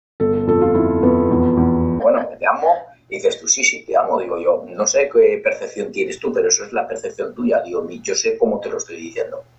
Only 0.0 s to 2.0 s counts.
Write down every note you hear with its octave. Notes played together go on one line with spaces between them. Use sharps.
G1 A4
A4
F2 A4
F4
F2 E4
F2 B3
E2
E2